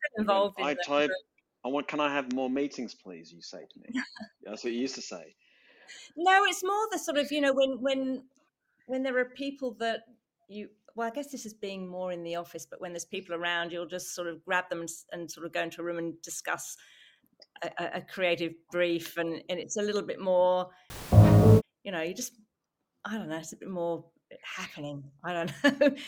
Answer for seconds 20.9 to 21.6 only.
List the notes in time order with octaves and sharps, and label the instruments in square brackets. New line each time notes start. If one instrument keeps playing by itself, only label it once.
[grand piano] A1 [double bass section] G#2
[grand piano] A3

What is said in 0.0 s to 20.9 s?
Involved I type. I want. Can I have more meetings, please? You say to me. That's what you used to say. No, it's more the sort of you know when when when there are people that you well, I guess this is being more in the office, but when there's people around, you'll just sort of grab them and, and sort of go into a room and discuss a, a, creative brief, and, and it's a little bit more,